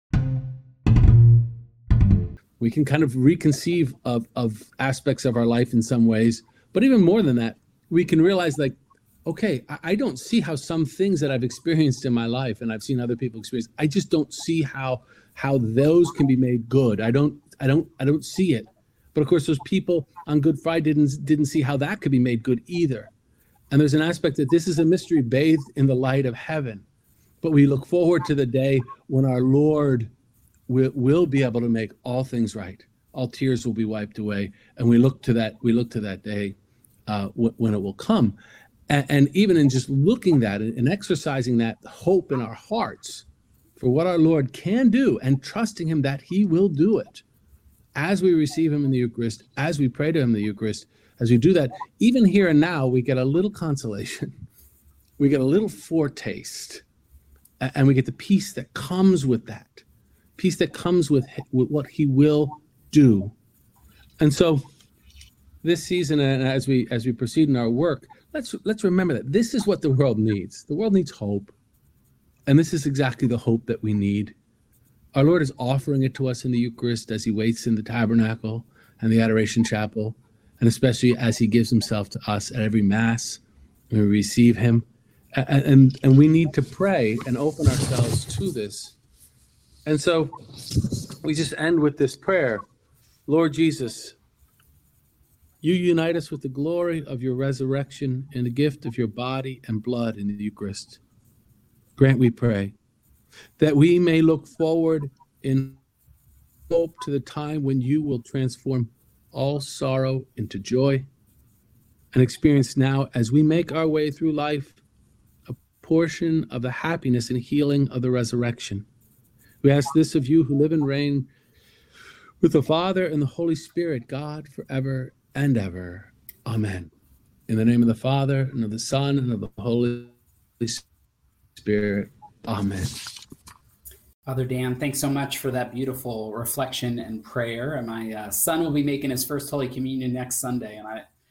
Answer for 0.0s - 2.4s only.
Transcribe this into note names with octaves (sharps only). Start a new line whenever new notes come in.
C3
A2
A#2
A2
A#2
A2
G2
F2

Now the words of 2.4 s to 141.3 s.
we can kind of reconceive of of aspects of our life in some ways. But even more than that, we can realize like okay, I, I, don't see how some things that I've experienced in my life and I've seen other people experience, I just don't see how how those can be made good. I don't I don't I don't see it. But of course those people on Good Friday didn't didn't see how that could be made good either. And there's an aspect that this is a mystery bathed in the light of heaven. But we look forward to the day when our Lord will, will be able to make all things right. All tears will be wiped away, and we look to that. We look to that day uh, w- when it will come and, and even in just looking that and exercising that hope in our hearts for what our Lord can do and trusting Him that He will do it as we receive Him in the Eucharist, as we pray to Him in the Eucharist, as we do that, even here and now, we get a little consolation. We get a little foretaste, and we get the peace that comes with that, peace that comes with, with what He will do. And so, this season, uh, and as we as we proceed in our work, let's let's remember that this is what the world needs. The world needs hope. And this is exactly the hope that we need. Our Lord is offering it to us in the Eucharist as he waits in the tabernacle and the adoration chapel, and especially as he gives himself to us at every mass when we receive him. And, and, and we need to pray and open ourselves to this. And so we just end with this prayer Lord Jesus, you unite us with the glory of your resurrection and the gift of your body and blood in the Eucharist. Grant, we pray, that we may look forward in hope to the time when you will transform all sorrow into joy and experience now, as we make our way through life, a portion of the happiness and healing of the resurrection. We ask this of you who live and reign with the Father and the Holy Spirit, God, forever and ever. Amen. In the name of the Father, and of the Son, and of the Holy Spirit. Amen. Father Dan, thanks so much for that beautiful reflection and prayer. And my uh, son will be making his first Holy Communion next Sunday, and I,